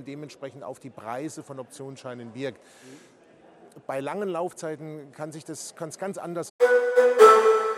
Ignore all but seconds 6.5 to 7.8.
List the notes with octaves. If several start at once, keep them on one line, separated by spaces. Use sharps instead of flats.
B4
B4
A4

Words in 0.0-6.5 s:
dementsprechend auf die Preise von Optionsscheinen wirkt bei langen Laufzeiten kann sich das kann's ganz anders